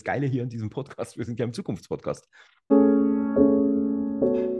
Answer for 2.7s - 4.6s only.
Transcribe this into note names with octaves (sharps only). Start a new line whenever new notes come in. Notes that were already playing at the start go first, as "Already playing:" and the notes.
Already playing: A3 C#4 G#4 C#5
A3 C#4 G#4 C#5
B3 F#4 A4 C#5